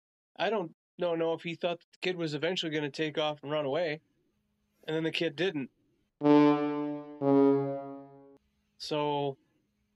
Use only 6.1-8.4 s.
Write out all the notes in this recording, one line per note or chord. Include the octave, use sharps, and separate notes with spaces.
D3
C#3